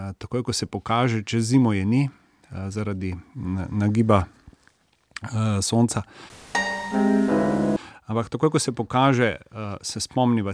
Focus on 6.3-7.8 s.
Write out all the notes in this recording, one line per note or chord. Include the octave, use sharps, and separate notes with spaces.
G3 A#5
C3 G#3 C4 A#4
D2 G#2 C#3 E3 B4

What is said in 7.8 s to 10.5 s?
Ampak takoj, ko se pokaže, se spomniva